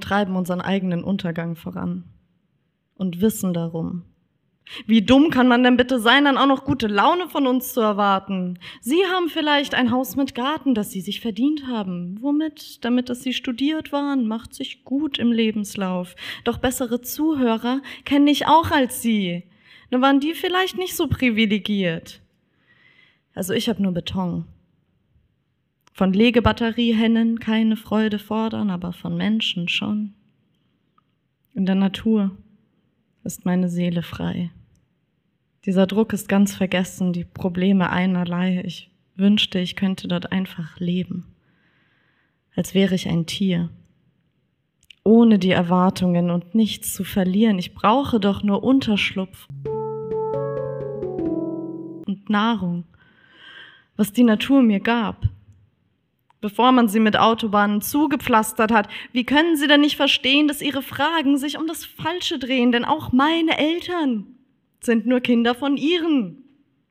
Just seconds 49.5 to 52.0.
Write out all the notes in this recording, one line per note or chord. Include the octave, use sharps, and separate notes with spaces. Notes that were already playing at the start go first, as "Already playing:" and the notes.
Already playing: C#3
A4
A3
F#3
A4
C#3 C#5
C5
C#3
G#4
A3
F#4
E4
F#3 D#4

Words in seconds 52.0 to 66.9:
und Nahrung, was die Natur mir gab bevor man sie mit Autobahnen zugepflastert hat. Wie können sie denn nicht verstehen, dass ihre Fragen sich um das Falsche drehen? Denn auch meine Eltern sind nur Kinder von ihren.